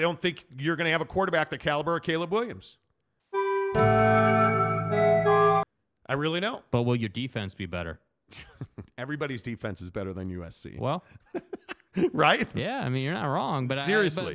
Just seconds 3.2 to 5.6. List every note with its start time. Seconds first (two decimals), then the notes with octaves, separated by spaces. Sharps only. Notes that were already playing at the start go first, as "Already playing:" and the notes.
3.34 G4 B5
3.75 A1 D3 A3 G4 F#5 E6
4.90 G#3 E5 F#5
5.25 G#4 G5 C6 D6